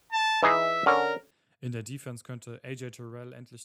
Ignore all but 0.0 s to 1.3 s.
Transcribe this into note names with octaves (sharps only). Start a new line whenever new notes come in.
A5
E3 D#4 G#4 E5
D3 C#4 A#4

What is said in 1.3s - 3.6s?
in der Defense könnte AJ Terrell endlich